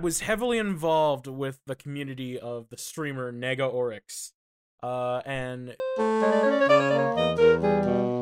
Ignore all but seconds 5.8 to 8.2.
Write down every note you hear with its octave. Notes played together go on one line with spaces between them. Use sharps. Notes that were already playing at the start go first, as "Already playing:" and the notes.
Already playing: C5
A3
G#3 C#5
D5
C#4 C#5
D5
C#5
C#3 D5
C#5
A#3 D5
C#5
E2 D#5
E2 A#4
G3 G#4
B2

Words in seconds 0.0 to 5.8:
was heavily involved with the community of the streamer Nega Oryx. Uh, and